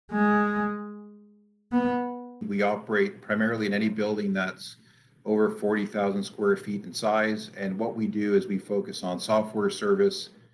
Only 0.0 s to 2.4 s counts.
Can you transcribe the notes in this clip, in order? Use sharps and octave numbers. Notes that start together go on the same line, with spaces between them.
G#3
B3